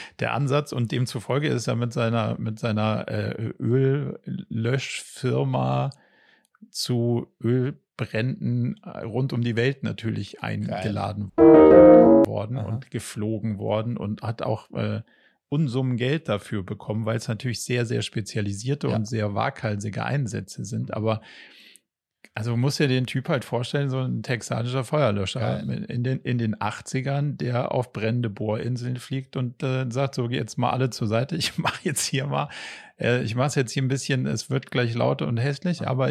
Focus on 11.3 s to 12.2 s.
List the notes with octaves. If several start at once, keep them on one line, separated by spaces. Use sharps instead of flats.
D#3 E4
D#2 D#4
F3 D#4
A#3
C#3 E4